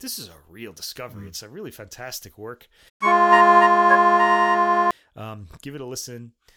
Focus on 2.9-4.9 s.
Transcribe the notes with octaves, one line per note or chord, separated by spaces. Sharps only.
G#3 F4 C#6
A#5
A#5
C#5
A#5